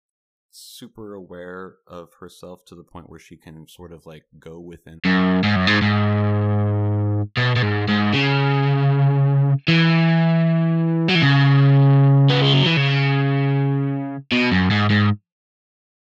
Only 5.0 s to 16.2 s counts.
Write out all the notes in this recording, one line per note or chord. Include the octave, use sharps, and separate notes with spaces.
F#2
G#2
F#2
G#2
G#2
B2
B2
G#2
G#2
C#3
E3
F#3
E3
C#3
B3
G#3
F#3
E3
C#3
B2
F#2
G#2
G#2